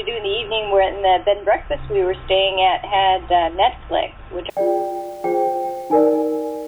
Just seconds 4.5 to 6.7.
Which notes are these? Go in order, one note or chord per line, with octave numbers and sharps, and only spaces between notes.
F4 G#4 D5 G5
F4 G#4 C5 G5
D#4 A#4 D5 G#5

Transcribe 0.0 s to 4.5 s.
do in the evening. When the bed and breakfast we were staying at had uh, Netflix, which